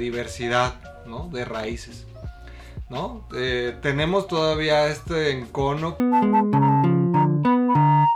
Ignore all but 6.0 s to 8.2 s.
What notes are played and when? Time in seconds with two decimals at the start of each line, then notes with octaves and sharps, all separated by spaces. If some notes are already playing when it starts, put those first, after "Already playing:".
Already playing: B3
6.12 A5
6.22 G#3
6.33 A5
6.53 C#3 A5
6.61 A#5
6.68 A5
6.84 F3
7.14 D3 A#5
7.44 B3 B5
7.69 B5
7.75 D3 A#5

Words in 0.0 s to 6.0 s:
diversidad, ¿no? De raíces. ¿No? Eh, tenemos todavía este encono